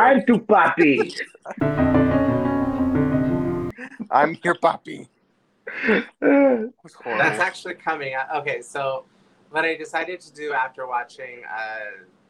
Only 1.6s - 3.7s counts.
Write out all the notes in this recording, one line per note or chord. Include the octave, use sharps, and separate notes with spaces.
D3 E5
F2 D#5
D3 D5
C#4 D#5
B2
C#4
C4
F2
D3
C3 D#5
F3
F3